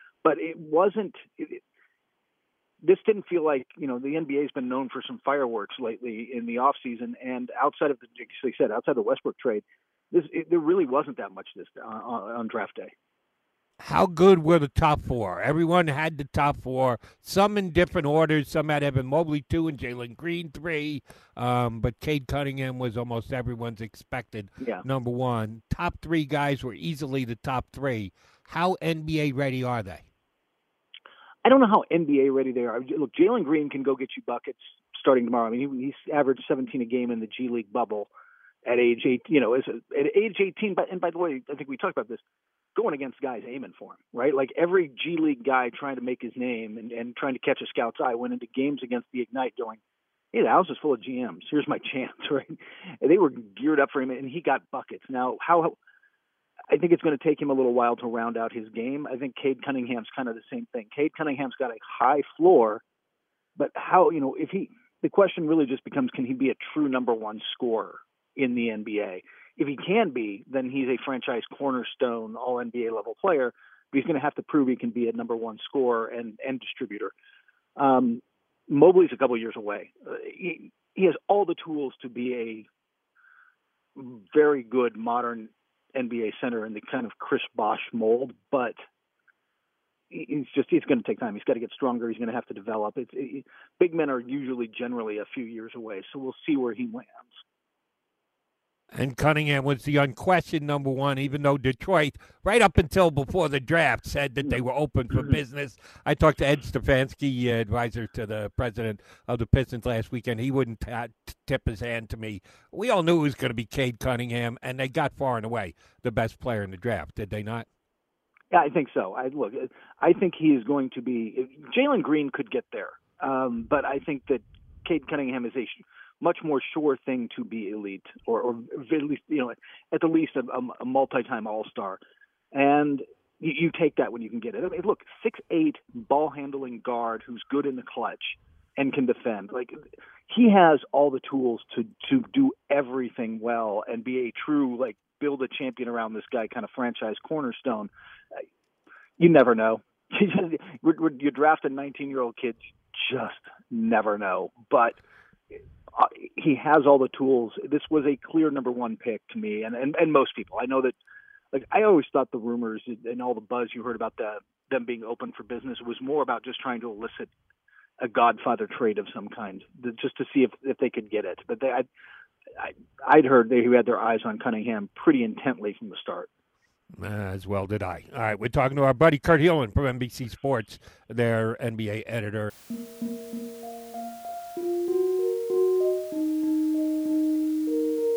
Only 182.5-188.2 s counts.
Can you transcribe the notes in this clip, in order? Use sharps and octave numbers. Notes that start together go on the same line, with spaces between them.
A#3
A#3
A#3
F5
F5
F5
F4
F#4
A#4
F#4
D#5
D#4
D#4
D#5
D#4
D#4
A#4
A#4